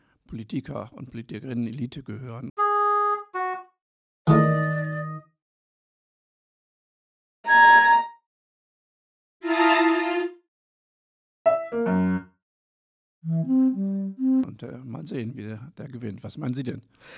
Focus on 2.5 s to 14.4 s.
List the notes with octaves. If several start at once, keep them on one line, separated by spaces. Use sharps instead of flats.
G#4
F#4
D#3 E3 G#3 A3 D5 D#5 D#6
A#5 G#6
E4 F4 F5 A5 A#5 D#6
F4
E5
A#3
F#2
E3
C4
G3
C4